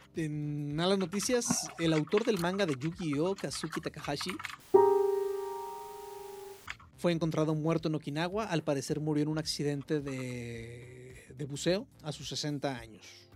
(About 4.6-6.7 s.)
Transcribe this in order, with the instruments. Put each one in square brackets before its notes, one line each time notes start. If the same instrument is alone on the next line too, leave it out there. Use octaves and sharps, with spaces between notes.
[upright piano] G4 G#4 A#5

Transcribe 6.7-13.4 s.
fue encontrado muerto en Okinawa. Al parecer murió en un accidente de, de buceo a sus 60 años.